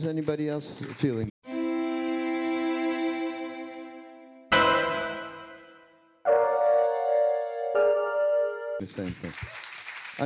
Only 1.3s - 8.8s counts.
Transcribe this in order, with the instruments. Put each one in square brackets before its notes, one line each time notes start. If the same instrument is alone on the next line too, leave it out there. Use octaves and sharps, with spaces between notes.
[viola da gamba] C4 E4
[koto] E4 B4 C5 D#5 E5
[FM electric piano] A#4 C#5 D5 F5 F#5
G#4 A#4 D5 F6